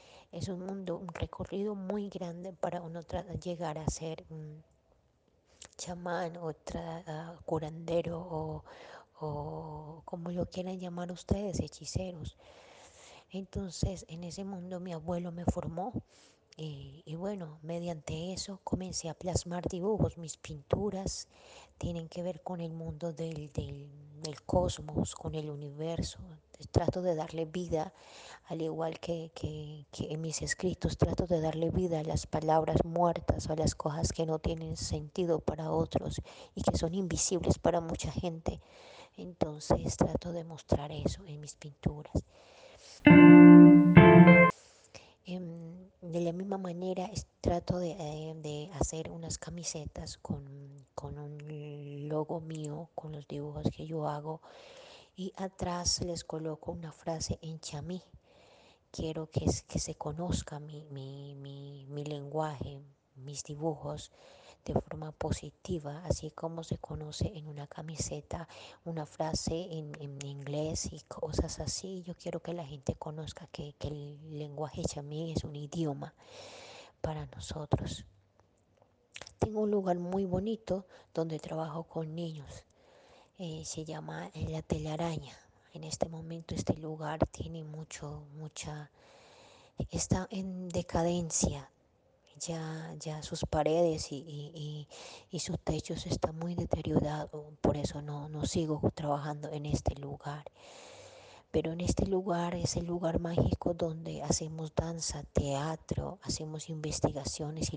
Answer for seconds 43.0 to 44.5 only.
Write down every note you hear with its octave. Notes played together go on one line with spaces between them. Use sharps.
F3 D4
F3 E4 A4
C5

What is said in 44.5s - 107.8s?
Em, de la misma manera trato de, eh, de, hacer unas camisetas con, con, un logo mío, con los dibujos que yo hago y atrás les coloco una frase en chamí. Quiero que, que se conozca mi, mi, mi, mi lenguaje, mis dibujos de forma positiva, así como se conoce en una camiseta una frase en, en inglés y cosas así. Yo quiero que la gente conozca que, que el lenguaje chamí es un idioma para nosotros. Tengo un lugar muy bonito donde trabajo con niños. Eh, se llama eh, La Telaraña. En este momento este lugar tiene mucho, mucha, está en decadencia, ya, ya sus paredes y, y, y, sus techos están muy deteriorados, por eso no, no sigo trabajando en este lugar. Pero en este lugar es el lugar mágico donde hacemos danza, teatro, hacemos investigaciones y